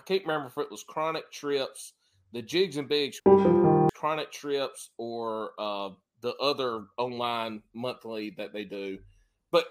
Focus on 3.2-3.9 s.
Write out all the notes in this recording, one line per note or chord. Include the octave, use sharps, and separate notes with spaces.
G3
F3
D#3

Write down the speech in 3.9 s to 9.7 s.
Chronic Trips, or uh, the other online monthly that they do. But